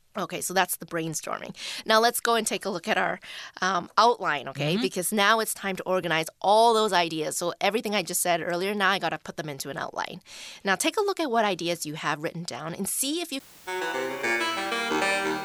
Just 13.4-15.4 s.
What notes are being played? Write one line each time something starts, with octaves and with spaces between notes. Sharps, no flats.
F#3
E3
C3
C#3
A#2
E4
G3
A#3
D#2
G3
D#2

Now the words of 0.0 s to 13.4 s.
Okay, so that's the brainstorming. Now let's go and take a look at our um, outline, okay? Because now it's time to organize all those ideas. So everything I just said earlier, now I got to put them into an outline. Now take a look at what ideas you have written down and see if you